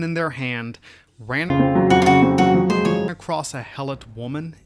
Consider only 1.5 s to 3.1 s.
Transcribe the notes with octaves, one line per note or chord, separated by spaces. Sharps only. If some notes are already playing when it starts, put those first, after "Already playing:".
Already playing: F2 C#3 F4
C4
F#3
F2 F#4
F4
C#3 F#4
C4
F#3 F#4
F3
G#3 C5
F3 C#5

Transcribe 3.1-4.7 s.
across a helot woman